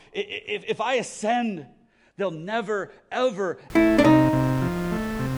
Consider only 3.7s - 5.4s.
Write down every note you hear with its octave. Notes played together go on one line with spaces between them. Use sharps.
A3 E4
D4
C3 D#4
C3
F3
A3
C3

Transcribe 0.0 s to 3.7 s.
if, if, if I ascend, they'll never, ever,